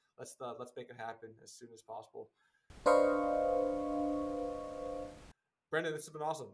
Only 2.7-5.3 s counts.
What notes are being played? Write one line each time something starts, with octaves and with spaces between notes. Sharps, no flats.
D4 B4 C5 D#5 F5 C#6